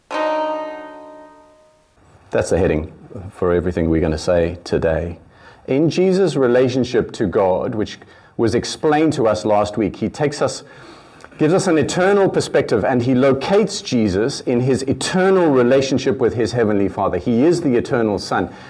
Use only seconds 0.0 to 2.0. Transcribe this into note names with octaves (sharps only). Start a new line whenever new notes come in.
D3 F#3 D#4